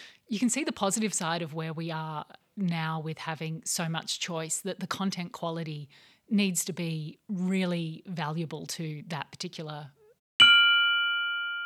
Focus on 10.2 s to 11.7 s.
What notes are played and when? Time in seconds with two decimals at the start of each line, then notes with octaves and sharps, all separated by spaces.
10.40 F6 D7 F#7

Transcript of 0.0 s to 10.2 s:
you can see the positive side of where we are now with having so much choice. That the content quality needs to be really valuable to that particular